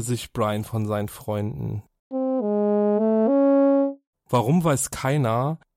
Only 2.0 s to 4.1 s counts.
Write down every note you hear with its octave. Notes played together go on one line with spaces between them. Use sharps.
C4
G#3
A3
C#4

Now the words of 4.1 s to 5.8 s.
Warum weiß keiner,